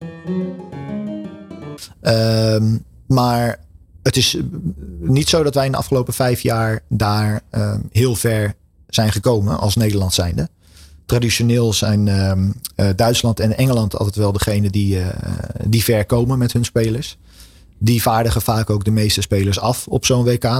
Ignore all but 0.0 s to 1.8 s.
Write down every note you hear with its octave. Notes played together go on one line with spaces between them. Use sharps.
E3
F#3
C4
G#4
C#3
G#3
D#4
G3
E4
D3